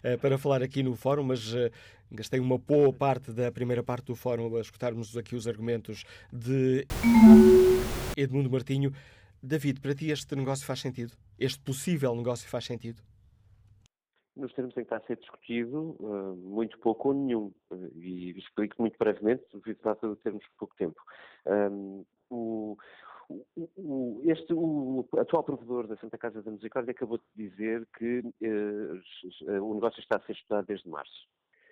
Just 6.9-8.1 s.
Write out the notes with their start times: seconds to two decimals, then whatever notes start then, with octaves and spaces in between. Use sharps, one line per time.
7.03 A#3
7.14 A3
7.25 F#4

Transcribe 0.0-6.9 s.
para falar aqui no Fórum, mas gastei uma boa parte da primeira parte do Fórum a escutarmos aqui os argumentos de